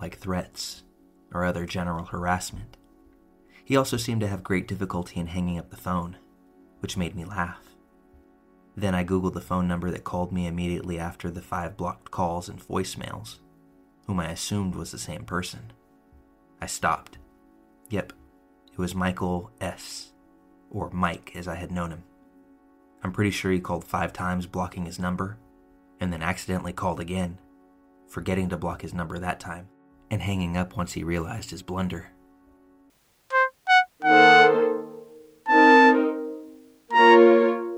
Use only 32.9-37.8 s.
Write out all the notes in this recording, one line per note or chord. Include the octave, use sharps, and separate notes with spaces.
C5
F#5
D#3 A#3 D#4 A4 C5 F#5
C4 D#4 A#4 A5
A#3 F4 A#4 C#5 A#5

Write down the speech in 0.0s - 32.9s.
like threats or other general harassment. He also seemed to have great difficulty in hanging up the phone, which made me laugh. Then I Googled the phone number that called me immediately after the five blocked calls and voicemails, whom I assumed was the same person. I stopped. Yep, it was Michael S., or Mike as I had known him. I'm pretty sure he called five times blocking his number, and then accidentally called again, forgetting to block his number that time and hanging up once he realized his blunder.